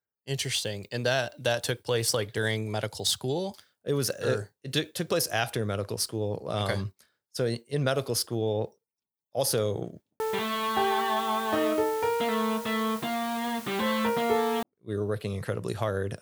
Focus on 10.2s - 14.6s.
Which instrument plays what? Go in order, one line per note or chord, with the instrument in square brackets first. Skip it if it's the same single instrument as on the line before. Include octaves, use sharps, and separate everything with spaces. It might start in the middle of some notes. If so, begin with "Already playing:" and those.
Already playing: [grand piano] A4
[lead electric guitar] G3
A3
[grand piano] G4
D#4
A4
A#4
[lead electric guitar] A#3
A3
A3
A#3
G3
[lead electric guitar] A3 [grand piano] C5
[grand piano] A#4
[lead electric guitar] A#3
[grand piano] A4